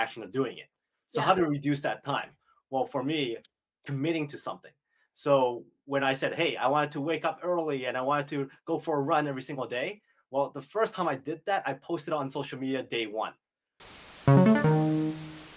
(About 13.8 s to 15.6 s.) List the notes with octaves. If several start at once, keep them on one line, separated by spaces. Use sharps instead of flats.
C#3
F#3
A3
D4
D#3